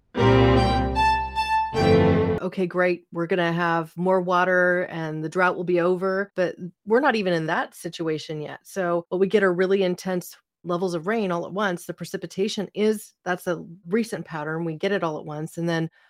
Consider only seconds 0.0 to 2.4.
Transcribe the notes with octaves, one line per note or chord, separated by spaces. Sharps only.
C2 A#2 G3 C4 A#4
G5
A5
A5
G1 F2 E3 A3 G5